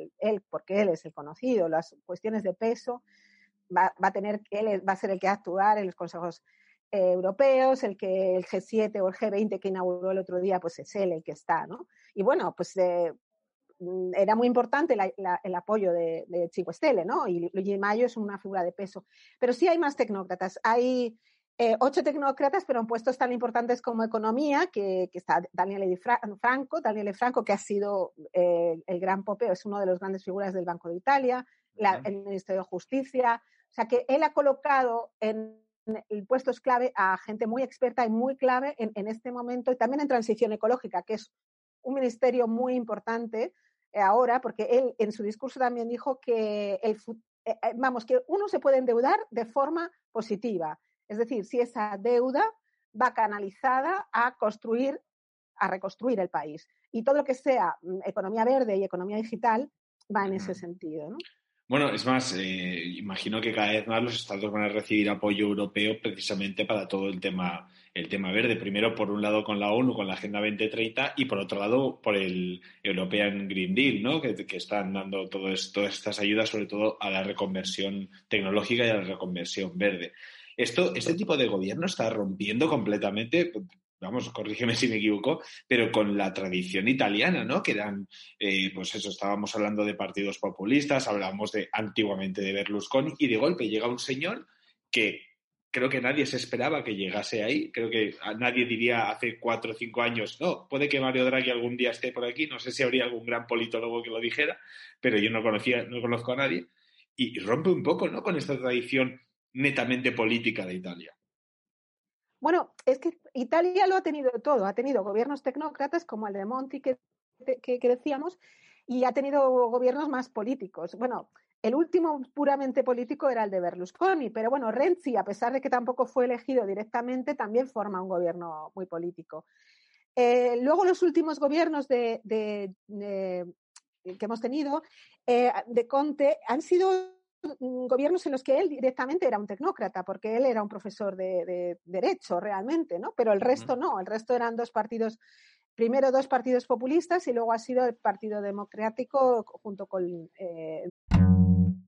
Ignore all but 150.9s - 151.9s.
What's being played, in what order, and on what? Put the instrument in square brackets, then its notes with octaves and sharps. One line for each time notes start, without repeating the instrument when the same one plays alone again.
[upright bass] F#2 F3